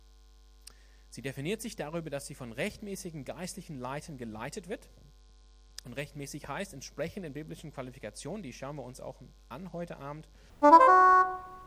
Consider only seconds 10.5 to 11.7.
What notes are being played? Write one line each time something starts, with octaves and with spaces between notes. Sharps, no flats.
D4
E4
C5
F#4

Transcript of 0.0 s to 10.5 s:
Sie definiert sich darüber, dass sie von rechtmäßigen geistlichen Leitern geleitet wird. Und rechtmäßig heißt entsprechend den biblischen Qualifikationen, die schauen wir uns auch an heute Abend,